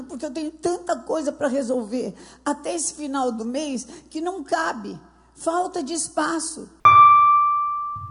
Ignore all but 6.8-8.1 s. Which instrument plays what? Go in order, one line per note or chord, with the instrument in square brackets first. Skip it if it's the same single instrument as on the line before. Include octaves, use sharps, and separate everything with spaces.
[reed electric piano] D6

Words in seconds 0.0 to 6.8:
porque eu tenho tanta coisa para resolver até esse final do mês que não cabe. Falta de espaço.